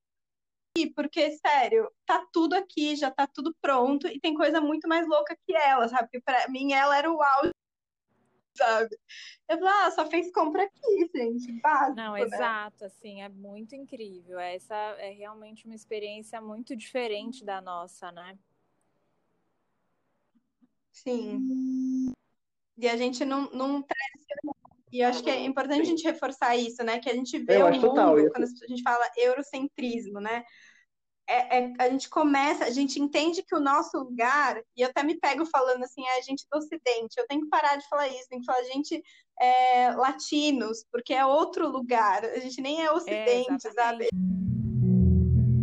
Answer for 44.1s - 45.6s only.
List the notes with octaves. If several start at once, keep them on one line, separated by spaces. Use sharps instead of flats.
F#3
A3
B2
B2
F#3
E2
B2
A3